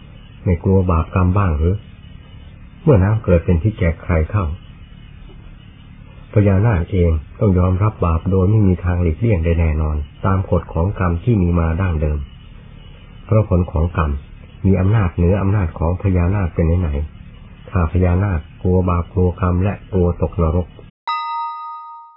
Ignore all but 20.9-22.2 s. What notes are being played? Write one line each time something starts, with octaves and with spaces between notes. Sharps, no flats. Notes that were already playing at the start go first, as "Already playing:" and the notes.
A#5 D#6